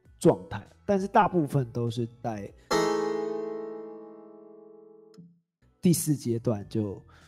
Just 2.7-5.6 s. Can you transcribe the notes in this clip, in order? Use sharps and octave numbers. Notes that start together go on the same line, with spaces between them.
E3 G#3 A3 D#4